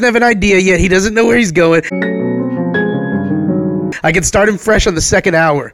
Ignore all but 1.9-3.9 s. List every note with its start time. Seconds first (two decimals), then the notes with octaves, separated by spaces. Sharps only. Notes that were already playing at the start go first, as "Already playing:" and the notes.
Already playing: F#3 C#4 C#7
2.01 A3 A#6
2.19 B2
2.38 C4
2.57 F3
2.74 G#3 G#6
2.93 C#3
3.12 G2
3.30 D#3
3.48 F#3